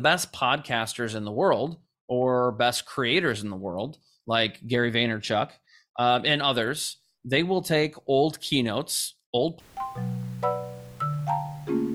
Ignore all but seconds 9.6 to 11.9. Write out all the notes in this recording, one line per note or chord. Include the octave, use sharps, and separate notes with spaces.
G5 C6
B2 F#3
B4 D5 F#5 B5 E6
D3 E6
F5 G5 A5 A#5
A3 A#3 C#4 F4 G#4